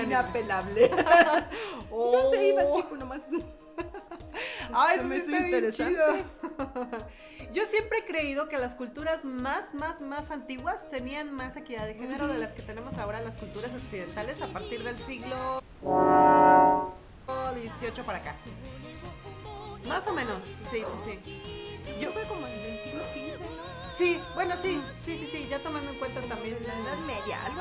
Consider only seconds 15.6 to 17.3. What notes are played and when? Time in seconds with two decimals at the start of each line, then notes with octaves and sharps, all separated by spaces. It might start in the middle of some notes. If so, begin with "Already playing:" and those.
15.84 F2 C#3 F#3 D4 F#4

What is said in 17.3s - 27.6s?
XVIII para acá. Más o menos, sí, sí, sí. Yo fue como Sí, bueno, sí, sí, sí, sí, ya tomando en cuenta también La Edad Media, algo